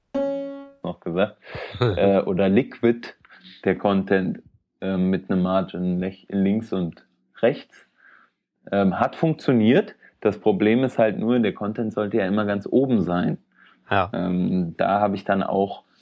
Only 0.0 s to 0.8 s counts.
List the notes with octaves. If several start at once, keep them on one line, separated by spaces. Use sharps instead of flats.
C#4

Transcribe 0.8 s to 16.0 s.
noch gesagt, äh, oder liquid, der Content äh, mit einem Margin links und rechts. Ähm, hat funktioniert. Das Problem ist halt nur, der Content sollte ja immer ganz oben sein. Ja. Ähm, da habe ich dann auch